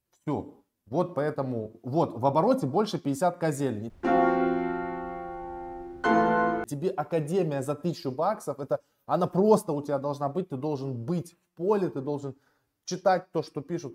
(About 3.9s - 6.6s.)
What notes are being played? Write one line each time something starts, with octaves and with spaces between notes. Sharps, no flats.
F3 C4 F#4 F5
A2 E3 F4 A4 C6 F#6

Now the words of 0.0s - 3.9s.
Все. Вот поэтому, вот, в обороте больше 50 козель.